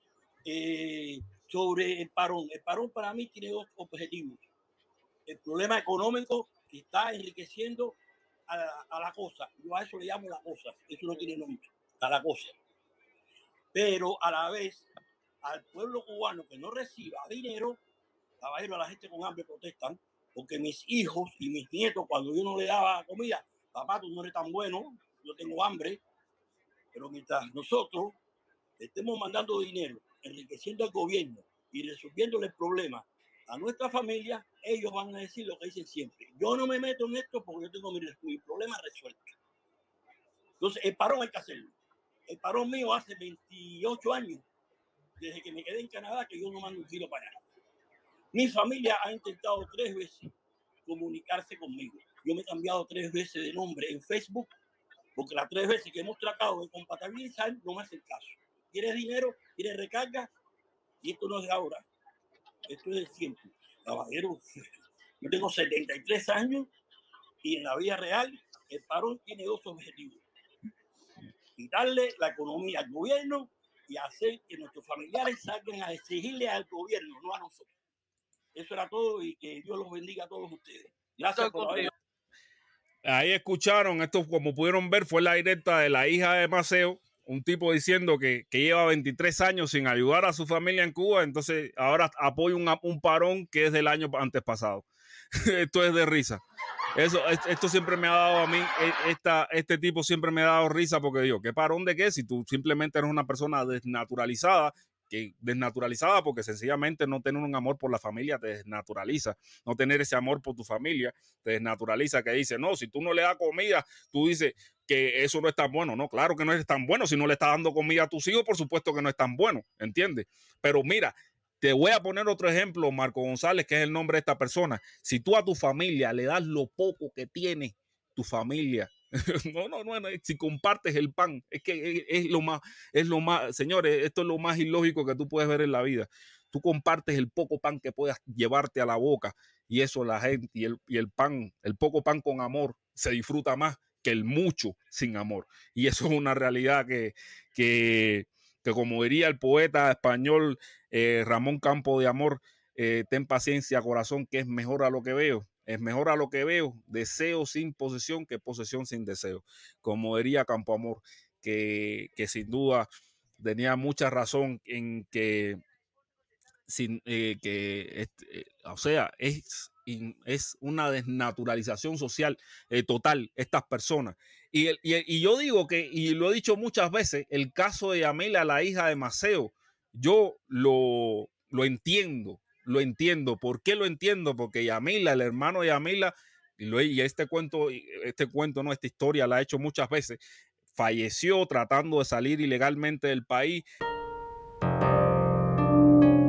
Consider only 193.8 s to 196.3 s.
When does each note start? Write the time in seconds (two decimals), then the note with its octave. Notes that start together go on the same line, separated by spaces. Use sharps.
193.81 A#4
194.61 F1
194.81 C2
195.58 D4
196.02 C#4